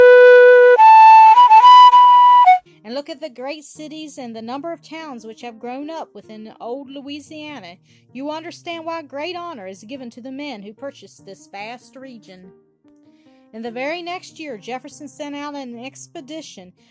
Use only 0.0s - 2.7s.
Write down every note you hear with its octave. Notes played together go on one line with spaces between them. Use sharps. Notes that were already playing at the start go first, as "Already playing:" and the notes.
Already playing: B4
A5
B5
A5
B5
B5
F#5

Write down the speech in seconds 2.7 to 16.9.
and look at the great cities and the number of towns which have grown up within old Louisiana, you understand why great honor is given to the men who purchased this vast region. In the very next year, Jefferson sent out an expedition